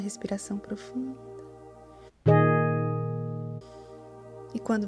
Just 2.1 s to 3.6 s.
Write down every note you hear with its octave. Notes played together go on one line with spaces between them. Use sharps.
A#2 D#3 G#4 D#5